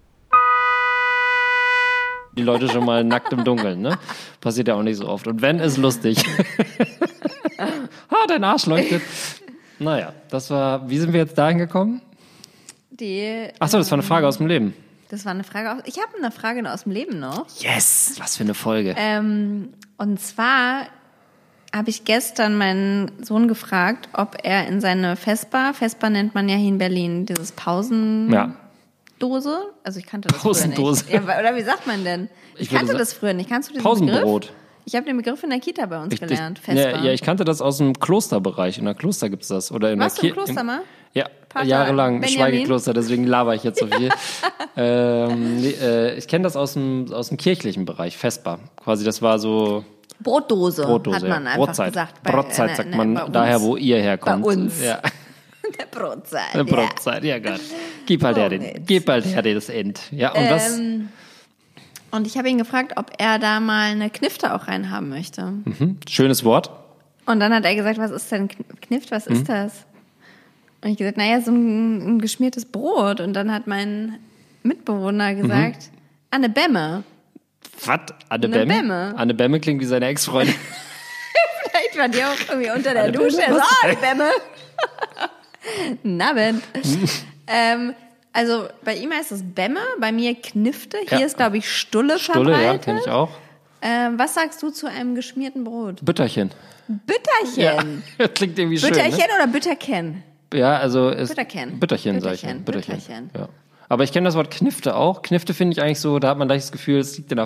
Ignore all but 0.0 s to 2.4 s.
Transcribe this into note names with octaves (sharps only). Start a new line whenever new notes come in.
B4 D#6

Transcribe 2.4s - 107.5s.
die Leute schon mal nackt im Dunkeln, ne? Passiert ja auch nicht so oft. Und wenn, ist lustig. ha, dein Arsch leuchtet. Naja, das war, wie sind wir jetzt dahin gekommen? Die, Achso, das war eine Frage aus dem Leben. das war eine Frage aus. Ich habe eine Frage aus dem Leben noch. Yes, was für eine Folge. Ähm, und zwar habe ich gestern meinen Sohn gefragt, ob er in seine Vespa, Vespa nennt man ja hier in Berlin, dieses Pausendose. ja. Also ich kannte das Pausendose. früher nicht. Ja, oder wie sagt man denn? Ich, Ich kannte das früher nicht. Kannst du diesen Pausenbrot. Begriff? Ich habe den Begriff in der Kita bei uns Ich, ich, gelernt. ja, Vespa. ja, ich kannte das aus dem Klosterbereich. In der Kloster gibt's das. Oder in Warst der du im Kir- Kloster mal? Ja, jahrelang. Benjamin? Schweigekloster, deswegen laber ich jetzt so viel. ähm, nee, äh, ich kenne das aus dem, aus dem kirchlichen Bereich, Vespa. Quasi, das war so Brotdose, Brotdose. hat man ja. einfach Brotzeit. gesagt. bei- Brotzeit äh, sagt ne, man uns. daher, wo ihr herkommt. Bei uns. Ja, Der Brotzeit. ja. Brotzeit, ja Gott. Gib halt her den, gib halt her das End. Ja, und was? Ähm, und ich habe ihn gefragt, ob er da mal eine Knifte auch reinhaben möchte. Hm, schönes Wort. Und dann hat er gesagt, was ist denn Kn- Knift, was Hm? ist das? Und ich gesagt, naja, so ein, ein geschmiertes Brot. Und dann hat mein Mitbewohner Mhm. gesagt, eine Bämme. Was? Anne Eine Bämme? Bämme. Anne Bämme klingt wie seine Ex-Freundin. Vielleicht war die auch irgendwie unter der Eine Dusche. Bämme? So, die Bämme. Na, Ben. ähm, also bei ihm heißt es Bämme, bei mir Knifte. Hier Ja. ist, glaube ich, Stulle, Stulle, ja, verbreitet. kenne ich auch. Ähm, was sagst du zu einem geschmierten Brot? Bütterchen. Bütterchen. Ja, klingt irgendwie schön. Bütterchen Ne? oder Bütterken? Ja, also ist Bütterchen. Bütterchen, sag ich ja. Bütterchen, Bütterchen. Ja. Aber ich kenne das Wort Knifte auch. Knifte finde ich eigentlich so, da hat man gleich das Gefühl, es liegt in der